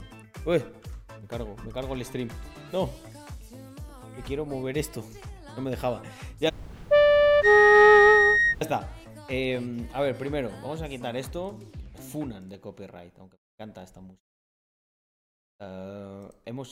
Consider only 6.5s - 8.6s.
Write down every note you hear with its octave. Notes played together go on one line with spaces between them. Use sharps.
D5
G#4 A#6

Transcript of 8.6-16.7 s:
está. Em, a ver, primero, vamos a quitar esto. Funan de copyright, aunque me encanta esta música. Eh, hemos